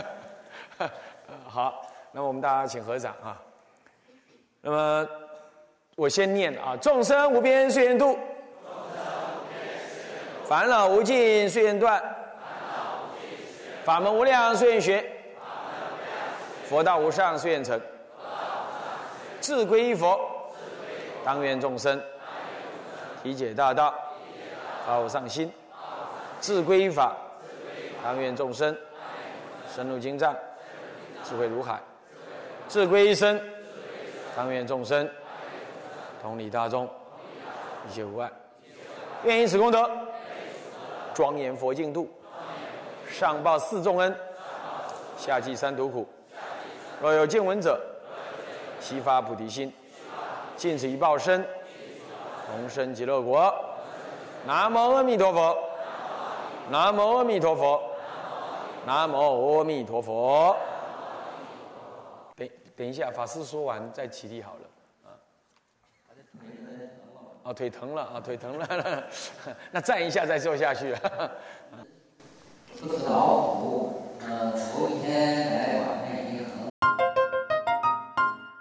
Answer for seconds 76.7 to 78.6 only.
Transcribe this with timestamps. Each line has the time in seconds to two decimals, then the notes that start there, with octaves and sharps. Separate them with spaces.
76.82 C6 F6
76.99 C5 F5
77.16 C5
77.33 C5
77.50 D#5
77.67 F5 A#5
77.83 A#5 D#6
78.17 C6 F6